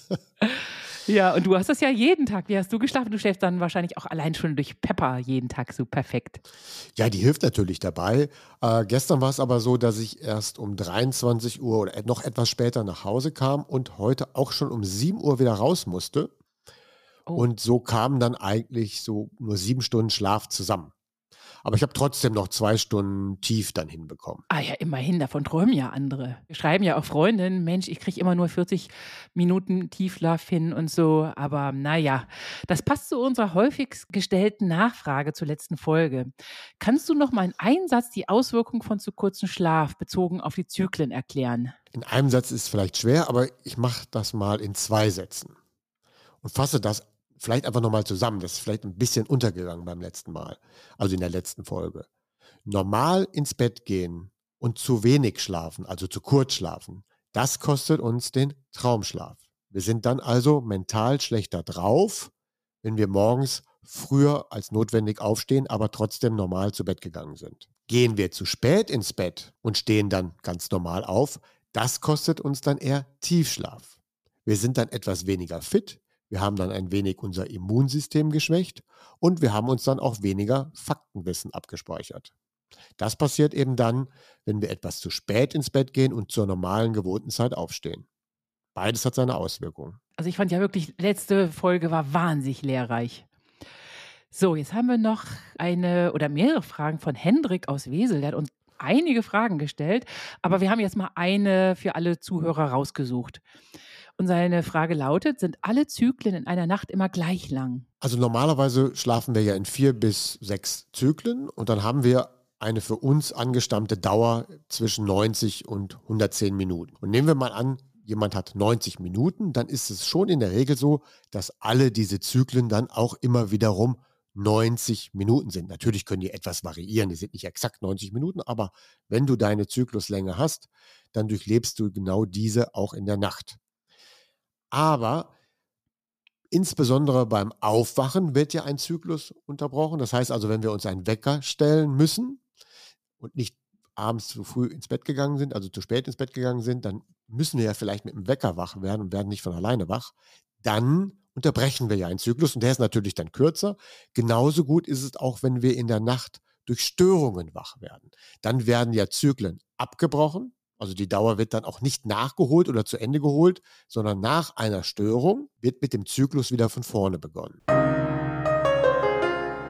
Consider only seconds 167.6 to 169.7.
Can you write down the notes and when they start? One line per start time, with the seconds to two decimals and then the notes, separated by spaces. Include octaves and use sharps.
167.68 C#2 C3 D#3 D#5
168.45 D#5
168.65 C#5
168.84 C5
169.03 G#4
169.22 F4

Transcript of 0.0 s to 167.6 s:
ja, und du hast das ja jeden Tag. Wie hast du geschlafen? Du schläfst dann wahrscheinlich auch allein schon durch Pepper jeden Tag so perfekt. Ja, die hilft natürlich dabei. Äh, gestern war es aber so, dass ich erst um 23 Uhr oder noch etwas später nach Hause kam und heute auch schon um 7 Uhr wieder raus musste. Oh. Und so kamen dann eigentlich so nur sieben Stunden Schlaf zusammen. Aber ich habe trotzdem noch zwei Stunden tief dann hinbekommen. Ah ja, immerhin, davon träumen ja andere. Wir schreiben ja auch Freundinnen, Mensch, ich kriege immer nur 40 Minuten Tiefschlaf hin und so. Aber naja, das passt zu unserer häufig gestellten Nachfrage zur letzten Folge. Kannst du noch mal in einem Satz die Auswirkung von zu kurzem Schlaf bezogen auf die Zyklen erklären? In einem Satz ist es vielleicht schwer, aber ich mache das mal in zwei Sätzen und fasse das vielleicht einfach nochmal zusammen. Das ist vielleicht ein bisschen untergegangen beim letzten Mal, also in der letzten Folge. Normal ins Bett gehen und zu wenig schlafen, also zu kurz schlafen, das kostet uns den Traumschlaf. Wir sind dann also mental schlechter drauf, wenn wir morgens früher als notwendig aufstehen, aber trotzdem normal zu Bett gegangen sind. Gehen wir zu spät ins Bett und stehen dann ganz normal auf, das kostet uns dann eher Tiefschlaf. Wir sind dann etwas weniger fit, wir haben dann ein wenig unser Immunsystem geschwächt und wir haben uns dann auch weniger Faktenwissen abgespeichert. Das passiert eben dann, wenn wir etwas zu spät ins Bett gehen und zur normalen gewohnten Zeit aufstehen. Beides hat seine Auswirkungen. Also ich fand ja wirklich, letzte Folge war wahnsinnig lehrreich. So, jetzt haben wir noch eine oder mehrere Fragen von Hendrik aus Wesel. Der hat uns einige Fragen gestellt, aber wir haben jetzt mal eine für alle Zuhörer rausgesucht. Und seine Frage lautet, sind alle Zyklen in einer Nacht immer gleich lang? Also normalerweise schlafen wir ja in vier bis sechs Zyklen und dann haben wir eine für uns angestammte Dauer zwischen 90 und 110 Minuten. Und nehmen wir mal an, jemand hat 90 Minuten, dann ist es schon in der Regel so, dass alle diese Zyklen dann auch immer wiederum 90 Minuten sind. Natürlich können die etwas variieren, die sind nicht exakt 90 Minuten, aber wenn du deine Zykluslänge hast, dann durchlebst du genau diese auch in der Nacht. Aber insbesondere beim Aufwachen wird ja ein Zyklus unterbrochen. Das heißt also, wenn wir uns einen Wecker stellen müssen und nicht abends zu früh ins Bett gegangen sind, also zu spät ins Bett gegangen sind, dann müssen wir ja vielleicht mit dem Wecker wach werden und werden nicht von alleine wach. Dann unterbrechen wir ja einen Zyklus und der ist natürlich dann kürzer. Genauso gut ist es auch, wenn wir in der Nacht durch Störungen wach werden. Dann werden ja Zyklen abgebrochen also die Dauer wird dann auch nicht nachgeholt oder zu Ende geholt, sondern nach einer Störung wird mit dem Zyklus wieder von vorne begonnen.